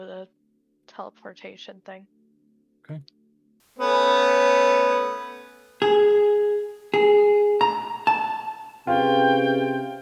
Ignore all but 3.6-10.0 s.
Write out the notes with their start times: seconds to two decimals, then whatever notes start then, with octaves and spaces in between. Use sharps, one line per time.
3.79 A3 B3 C#4
5.82 G#4
6.94 G#4
7.61 A#5
8.07 A5
8.87 C3 C#4 F4 G#4 B4 G5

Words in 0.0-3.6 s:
the teleportation thing.